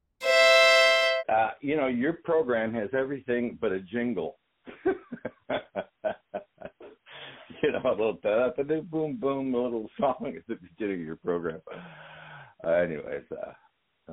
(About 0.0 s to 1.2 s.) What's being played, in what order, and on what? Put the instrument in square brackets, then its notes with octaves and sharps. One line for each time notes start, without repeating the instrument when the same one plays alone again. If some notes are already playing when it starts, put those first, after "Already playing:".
[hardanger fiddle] C5 E5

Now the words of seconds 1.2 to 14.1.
uh, you know, your program has everything but a jingle. you know, a little da da da boom boom, a little song at the beginning of your program. Uh, anyways, uh,